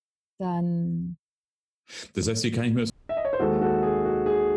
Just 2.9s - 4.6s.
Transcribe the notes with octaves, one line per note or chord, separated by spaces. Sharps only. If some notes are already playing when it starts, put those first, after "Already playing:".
E5
D#5
C#5
C5
D#2 D#3 G#3 F#4 A4
F#4 A4
G#4
F#4
G#4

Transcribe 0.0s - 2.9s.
Dann das heißt, wie kann ich mir das